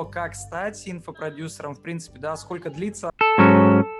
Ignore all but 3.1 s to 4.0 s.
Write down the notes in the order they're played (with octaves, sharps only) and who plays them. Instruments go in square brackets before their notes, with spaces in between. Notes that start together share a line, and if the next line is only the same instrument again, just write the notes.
[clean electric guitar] A4
G#2 F#3 C#4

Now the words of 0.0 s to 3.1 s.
как стать инфопродюсером, в принципе, да, сколько длится